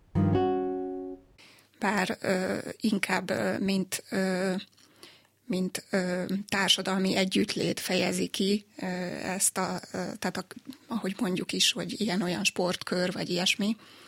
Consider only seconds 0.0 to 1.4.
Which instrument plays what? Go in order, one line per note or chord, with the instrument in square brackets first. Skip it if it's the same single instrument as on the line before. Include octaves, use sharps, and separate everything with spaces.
[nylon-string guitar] G2 D#3 F3
C#4 F#4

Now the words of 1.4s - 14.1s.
bár inkább mint mint ö, társadalmi együttlét fejezi ki ö, ezt a, ö, tehát a, ahogy mondjuk is, hogy ilyen-olyan sportkör, vagy ilyesmi.